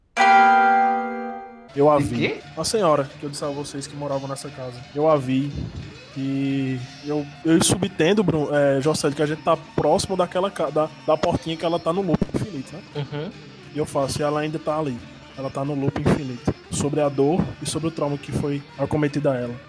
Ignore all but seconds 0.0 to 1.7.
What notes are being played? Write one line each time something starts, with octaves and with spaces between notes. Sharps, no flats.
A#3 B3 G4 F5